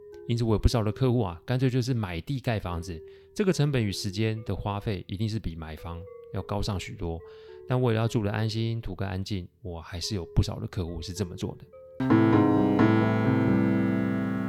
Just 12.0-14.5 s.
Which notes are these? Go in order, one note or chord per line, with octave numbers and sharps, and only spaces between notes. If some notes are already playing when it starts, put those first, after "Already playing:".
Already playing: C3
A2 E3
G#2 C3
G3
A2 C3
E3
C3
G3